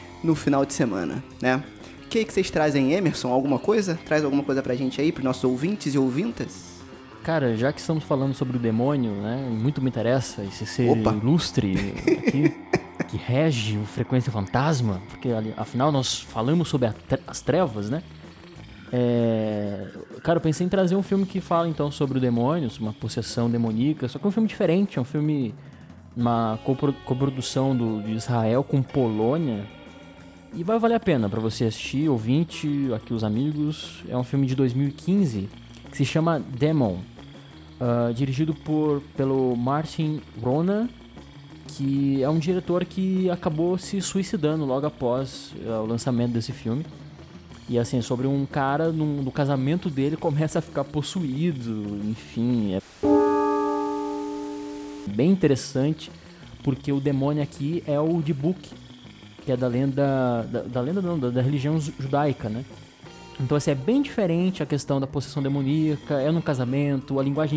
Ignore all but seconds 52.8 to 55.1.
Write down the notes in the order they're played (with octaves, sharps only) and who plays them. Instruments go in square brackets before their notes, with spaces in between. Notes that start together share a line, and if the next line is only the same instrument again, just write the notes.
[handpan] D4 G#4